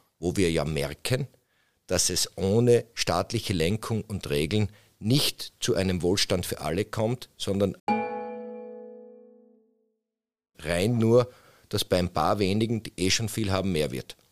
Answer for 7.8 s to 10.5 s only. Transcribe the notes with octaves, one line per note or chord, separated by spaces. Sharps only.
A3 B3 G#5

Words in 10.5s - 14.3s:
rein nur, dass bei ein paar wenigen, die eh schon viel haben, mehr wird.